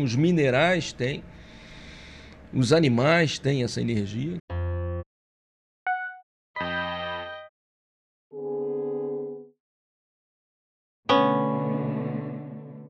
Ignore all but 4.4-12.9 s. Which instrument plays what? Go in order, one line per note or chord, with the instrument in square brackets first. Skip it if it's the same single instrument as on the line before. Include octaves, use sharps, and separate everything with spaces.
[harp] F2
[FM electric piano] F#5
[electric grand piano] F2 B6 [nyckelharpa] D#5 G5 [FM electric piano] B5 G6
[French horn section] D3 B3 C4 G#4
[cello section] B2 D3 A3 [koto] B3 C#4